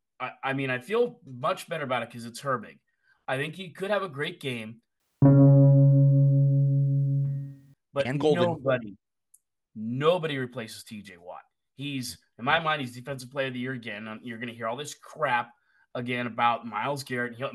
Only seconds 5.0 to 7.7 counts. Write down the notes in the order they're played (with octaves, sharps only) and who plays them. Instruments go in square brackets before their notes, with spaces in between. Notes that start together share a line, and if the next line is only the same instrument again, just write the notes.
[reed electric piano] C#3 C#4